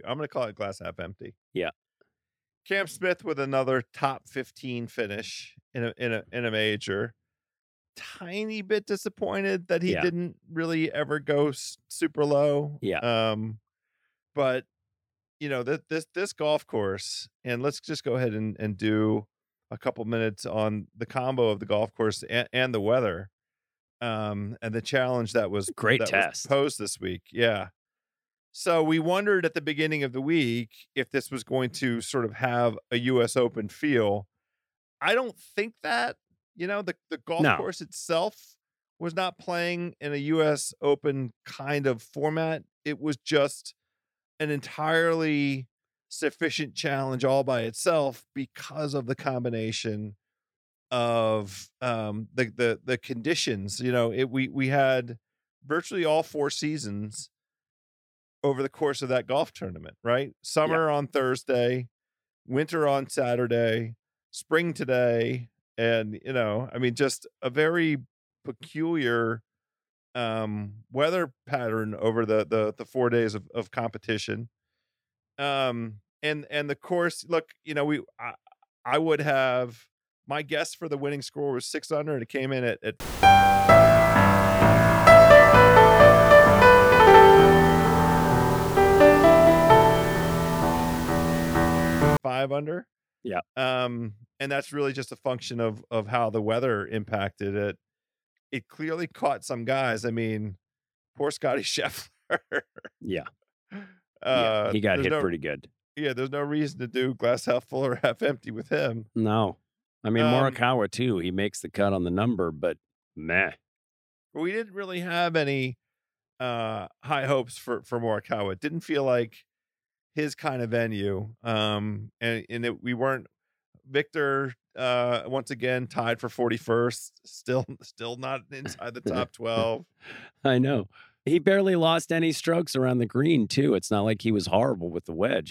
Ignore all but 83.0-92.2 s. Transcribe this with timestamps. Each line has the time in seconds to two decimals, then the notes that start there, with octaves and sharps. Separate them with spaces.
83.23 G2 G5
83.69 A1 E5
84.16 G2
84.62 A1
85.07 A1 E5
85.30 D5
85.53 A1 B4
85.76 A4
85.99 A1 D5
86.31 D5
86.46 G2
86.62 B4
86.92 E1 B4
87.00 A4
87.07 G4
87.14 A4
87.38 E2
87.85 E1
88.31 B2
88.77 E1 G4
89.00 D4
89.24 E1 E4
89.47 E4
89.69 B2 A4
90.15 E2
90.62 E2
91.08 E2
91.55 E2
92.01 D3